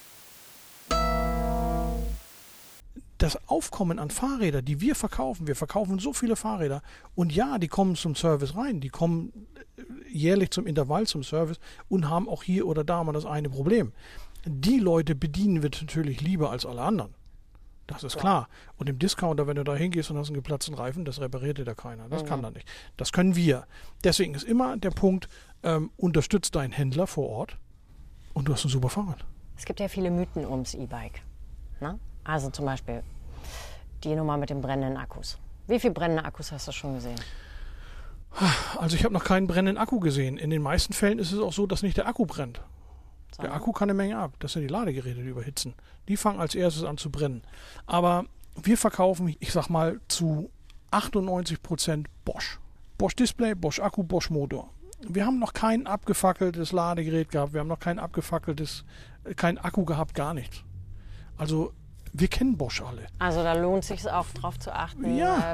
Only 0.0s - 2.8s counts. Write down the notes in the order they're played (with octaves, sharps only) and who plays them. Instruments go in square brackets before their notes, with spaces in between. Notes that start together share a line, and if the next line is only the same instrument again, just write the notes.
[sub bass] G#1 [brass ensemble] E3 A#3 [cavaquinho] E5